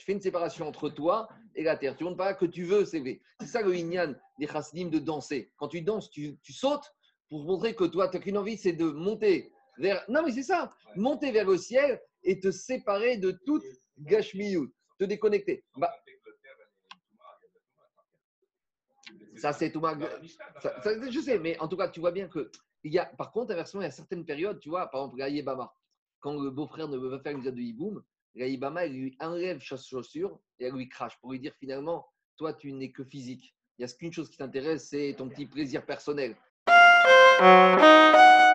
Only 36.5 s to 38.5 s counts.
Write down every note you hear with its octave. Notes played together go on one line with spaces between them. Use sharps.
F5
C5
F#3
D#4
F#5